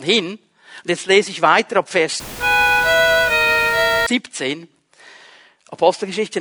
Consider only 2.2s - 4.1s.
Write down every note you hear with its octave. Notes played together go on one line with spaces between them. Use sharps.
B4 G#5
E5
A#4 D#5
E5